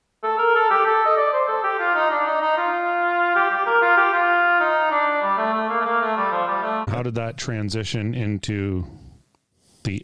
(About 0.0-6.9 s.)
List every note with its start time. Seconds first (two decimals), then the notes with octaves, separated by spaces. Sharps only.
0.23 A4
0.39 A#4
0.55 A4
0.70 G4
0.86 A4
1.06 D#5
1.17 D5
1.33 C5
1.48 A4
1.64 G4
1.79 F4
1.95 D#4
2.11 D4
2.26 D#4
2.41 D#4
2.57 F4
3.35 G4
3.51 G4
3.66 A#4
3.82 F4
3.97 G4
4.13 F4
4.60 D#4
4.91 D4
5.22 G3
5.37 A3
5.53 A3
5.69 A#3
5.80 A3
5.85 A#3
6.00 A3
6.16 G3
6.31 F3
6.47 G3
6.63 A3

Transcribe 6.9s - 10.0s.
How did that transition into the